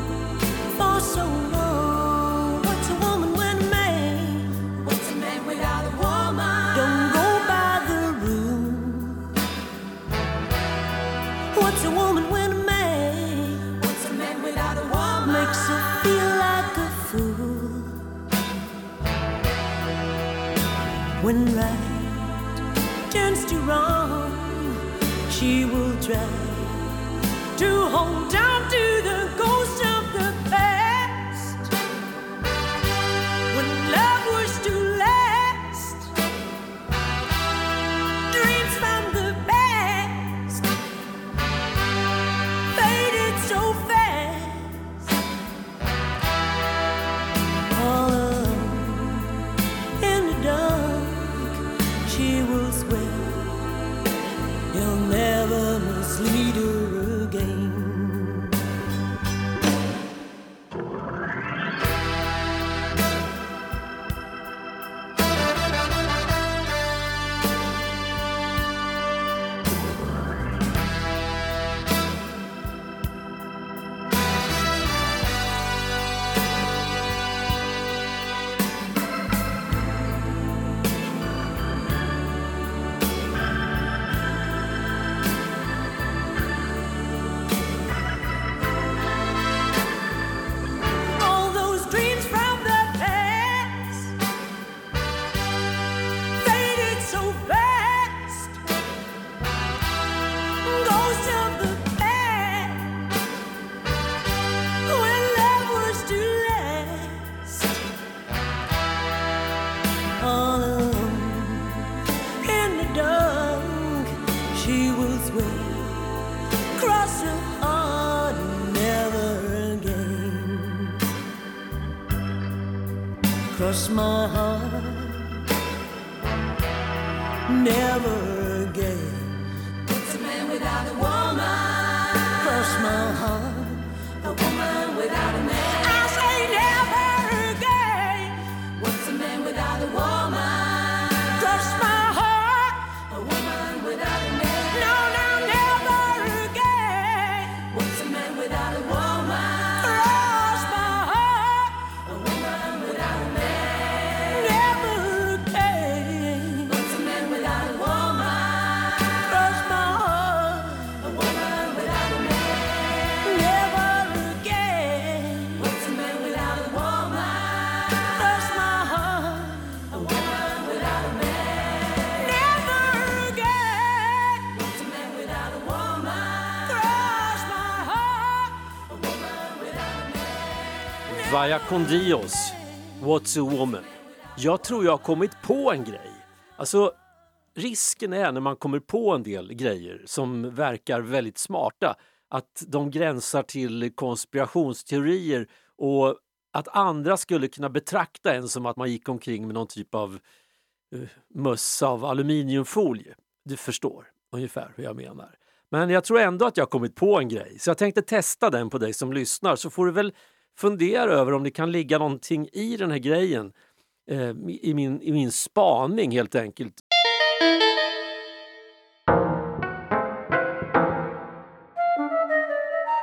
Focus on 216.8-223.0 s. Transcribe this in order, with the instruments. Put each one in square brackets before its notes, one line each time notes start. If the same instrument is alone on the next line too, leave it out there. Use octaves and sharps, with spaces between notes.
[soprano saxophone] F5
A#4
D#5
E4
A4
D#5
[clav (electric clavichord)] D#2 A#2 E3 F3 A#3
F#4
G#3 A3 C4
E4 F#4 B4 C5 F5
E3 F3 A#3 C4 C#4
[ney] F5
D4
E5
D#5
D5
E5
A#5